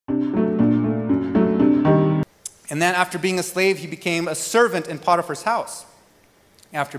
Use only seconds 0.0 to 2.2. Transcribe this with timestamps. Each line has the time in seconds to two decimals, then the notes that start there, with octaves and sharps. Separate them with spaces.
0.08 C3 D4
0.34 F#3 A3
0.59 A#2 D4
0.84 A3
1.09 F#2
1.35 F#3 A3
1.60 C3 D4
1.85 D#3 G3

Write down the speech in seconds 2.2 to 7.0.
And then after being a slave, he became a servant in Potiphar's house. After